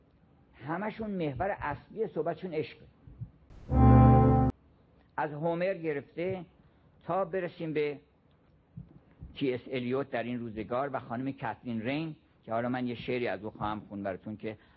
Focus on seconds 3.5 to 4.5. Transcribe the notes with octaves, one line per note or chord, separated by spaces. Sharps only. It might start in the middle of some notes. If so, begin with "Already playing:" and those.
D2 B2 D3 C4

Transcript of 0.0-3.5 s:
همشون محور اصلی صحبتشون عشق